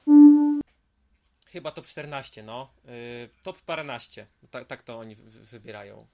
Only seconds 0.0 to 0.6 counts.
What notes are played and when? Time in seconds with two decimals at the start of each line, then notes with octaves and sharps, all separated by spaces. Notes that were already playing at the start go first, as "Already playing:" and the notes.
0.07 D4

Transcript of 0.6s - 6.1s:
Chyba top 14, no. Yy, top paręnaście. Tak, tak to oni wybierają.